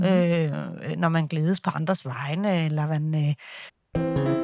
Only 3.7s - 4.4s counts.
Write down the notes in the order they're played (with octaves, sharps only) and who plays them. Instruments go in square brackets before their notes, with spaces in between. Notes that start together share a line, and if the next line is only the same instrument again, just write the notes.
[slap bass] E3 [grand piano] C4
[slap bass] C#3
[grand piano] E4